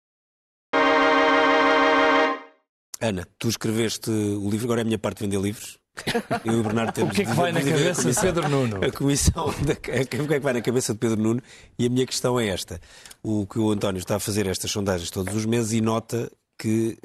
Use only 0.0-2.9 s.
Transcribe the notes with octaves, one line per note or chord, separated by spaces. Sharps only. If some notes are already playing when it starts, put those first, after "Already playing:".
C#4 D#4 G4 A#4 C6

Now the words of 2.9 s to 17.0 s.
Ana, tu escreveste o livro, agora é a minha parte de vender livros. Eu e o Bernardo temos. O que é que vai na cabeça de Pedro Nuno? A comissão. Da, o que é que vai na cabeça de Pedro Nuno? E a minha questão é esta. O que o António está a fazer estas sondagens todos os meses e nota que